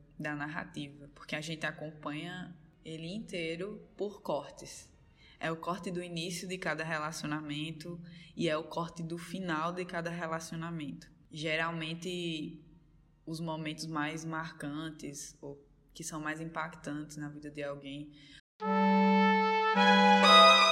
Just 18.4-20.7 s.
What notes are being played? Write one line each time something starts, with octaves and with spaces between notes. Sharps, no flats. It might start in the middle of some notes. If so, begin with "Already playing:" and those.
G3 A4
G3 B4 G#5
C5 E5 D#6